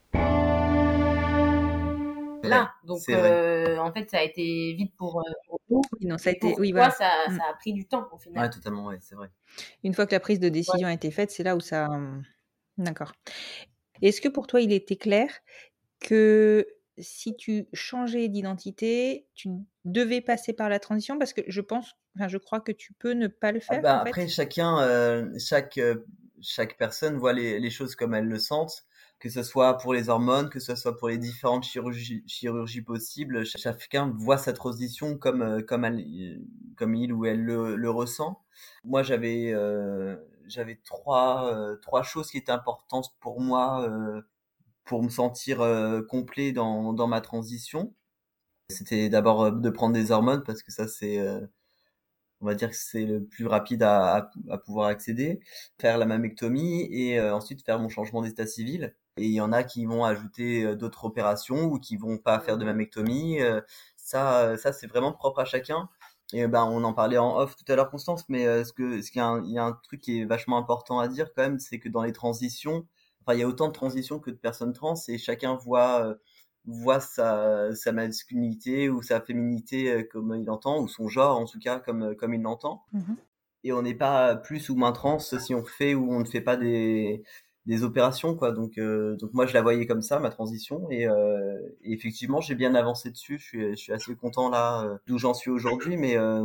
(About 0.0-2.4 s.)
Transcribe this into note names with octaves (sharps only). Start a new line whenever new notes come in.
E2 A2 D4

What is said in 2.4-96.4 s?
vrai, Donc, euh, en fait, ça a été vite pour, euh, pour. Oui, non, ça a été, oui, toi, voilà. ça, Mm. ça a pris du temps au final. Ouais totalement ouais c'est vrai. Une fois que la prise de décision a été faite, c'est là où ça. hum, D'accord. Est-ce que pour toi, il était clair que si tu changeais d'identité, tu devais passer par la transition Parce que je pense, enfin, je crois que tu peux ne pas le Ah faire. bah, en fait. après chacun euh, chaque euh, chaque personne voit les, les choses comme elle le sentent que ce soit pour les hormones que ce soit pour les différentes chirurgies chirurgies possibles ch- chacun voit sa transition comme euh, comme elle comme il ou elle le, le ressent moi j'avais euh, j'avais trois trois choses qui étaient importantes pour moi euh, pour me sentir euh, complet dans dans ma transition c'était d'abord euh, de prendre des hormones parce que ça c'est euh, on va dire que c'est le plus rapide à, à, pouvoir accéder, faire la mammectomie et euh, ensuite faire mon changement d'état civil. Et il y en a qui vont ajouter euh, d'autres opérations ou qui vont pas faire de mammectomie. Euh, ça, ça c'est vraiment propre à chacun. Et ben on en parlait en off tout à l'heure Constance, mais ce que ce qu'il y a un, il y a un truc qui est vachement important à dire quand même, c'est que dans les transitions, enfin il y a autant de transitions que de personnes trans et chacun voit voit sa, sa masculinité ou sa féminité euh, comme il l'entend, ou son genre en tout cas comme, euh, comme il l'entend. Mhm. Et on n'est pas plus ou moins trans si on fait ou on ne fait pas des, des opérations quoi. Donc, euh, donc moi je la voyais comme ça ma transition et, euh, et effectivement j'ai bien avancé dessus. Je suis, je suis assez content là d'où j'en suis aujourd'hui, mais